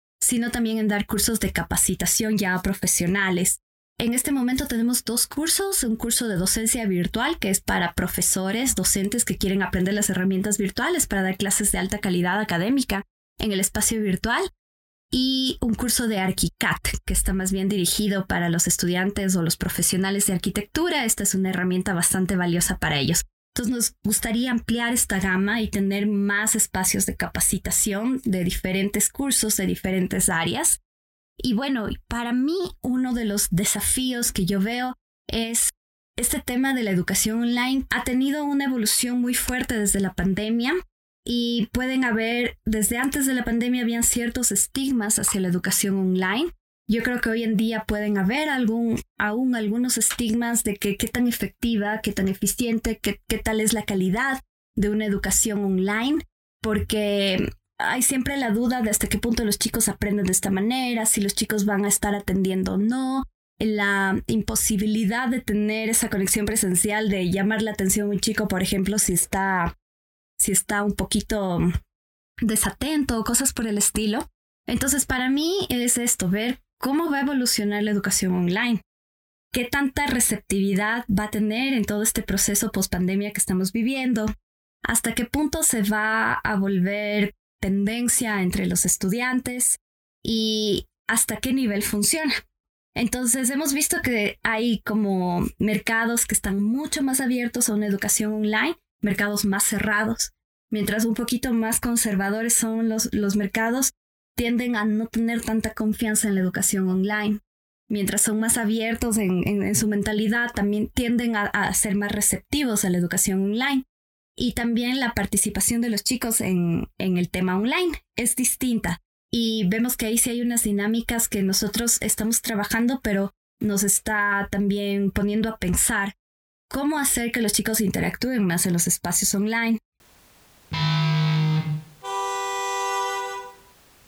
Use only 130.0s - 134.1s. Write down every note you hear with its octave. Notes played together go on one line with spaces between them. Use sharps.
D#3 B5
G4 B4